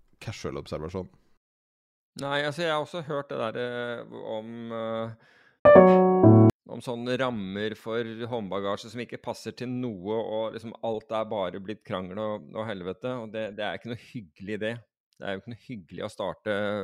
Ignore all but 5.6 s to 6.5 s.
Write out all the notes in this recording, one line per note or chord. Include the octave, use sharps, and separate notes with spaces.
D5
F#3 C#5
A2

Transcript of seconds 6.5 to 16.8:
om sånne rammer for håndbagasje som ikke passer til noe, og liksom alt er bare blitt krangel og, og helvete. Og det, det er ikke noe hyggelig, det. Det er jo ikke noe hyggelig å starte,